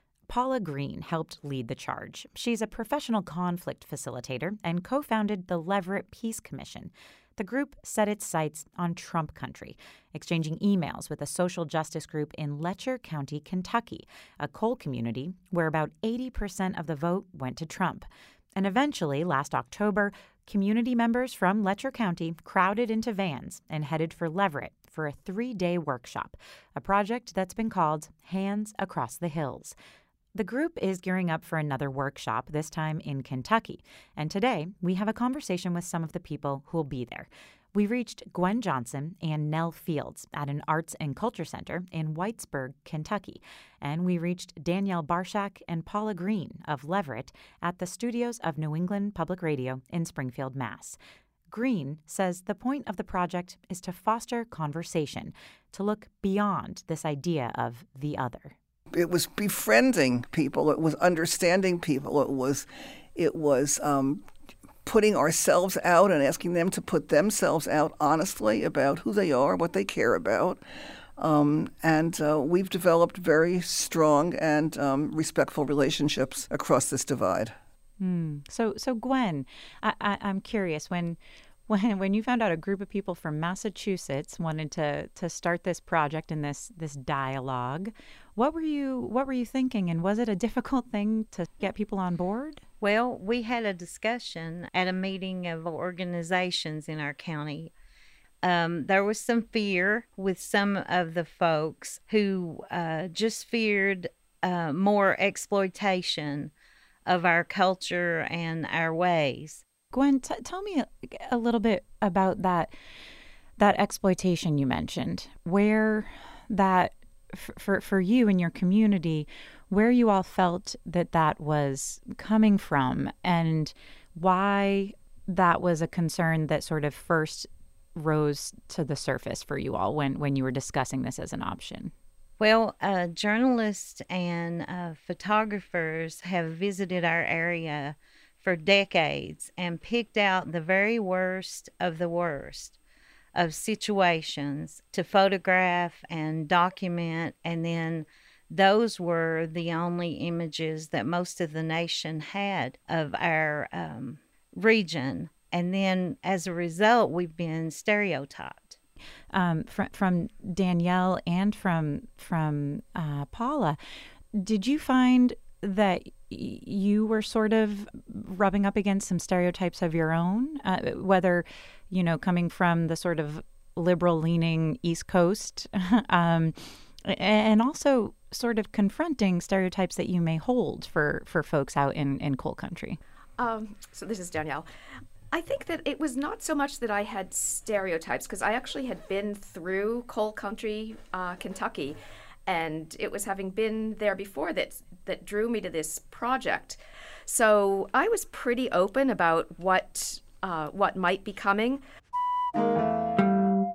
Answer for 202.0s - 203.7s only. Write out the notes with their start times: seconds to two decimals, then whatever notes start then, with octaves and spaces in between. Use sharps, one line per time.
202.13 B5
202.54 D#3 G#3 A#3 F5
202.76 E2 A3
203.19 G3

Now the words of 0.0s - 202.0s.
Paula Green helped lead the charge. She's a professional conflict facilitator and co founded the Leverett Peace Commission. The group set its sights on Trump country, exchanging emails with a social justice group in Letcher County, Kentucky, a coal community where about 80% of the vote went to Trump. And eventually, last October, community members from Letcher County crowded into vans and headed for Leverett for a three day workshop, a project that's been called Hands Across the Hills. The group is gearing up for another workshop, this time in Kentucky. And today, we have a conversation with some of the people who'll be there. We reached Gwen Johnson and Nell Fields at an arts and culture center in Whitesburg, Kentucky. And we reached Danielle Barshak and Paula Green of Leverett at the studios of New England Public Radio in Springfield, Mass. Green says the point of the project is to foster conversation, to look beyond this idea of the other. It was befriending people. It was understanding people. It was, it was um, putting ourselves out and asking them to put themselves out honestly about who they are, what they care about. Um, and uh, we've developed very strong and um, respectful relationships across this divide. Mm. So, so Gwen, I, I'm curious when when when you found out a group of people from Massachusetts wanted to to start this project and this this dialogue, what were you what were you thinking and was it a difficult thing to get people on board? Well, we had a discussion at a meeting of organizations in our county. Um, there was some fear with some of the folks who uh, just feared uh, more exploitation of our culture and our ways. Gwen, t- tell me a, a little bit about that that exploitation you mentioned. Where that for for you and your community, where you all felt that that was coming from, and why that was a concern that sort of first rose to the surface for you all when when you were discussing this as an option. Well, uh, journalists and uh, photographers have visited our area for decades and picked out the very worst of the worst of situations to photograph and document. And then those were the only images that most of the nation had of our um, region. And then as a result, we've been stereotyped. Um, from, from Danielle and from from uh, Paula, did you find that you were sort of rubbing up against some stereotypes of your own, uh, whether, you know, coming from the sort of liberal leaning East Coast, um, and also sort of confronting stereotypes that you may hold for, for folks out in, in coal country. Um, so this is Danielle. I think that it was not so much that I had stereotypes because I actually had been through coal country, uh, Kentucky, and it was having been there before that that drew me to this project. So I was pretty open about what uh, what might be coming.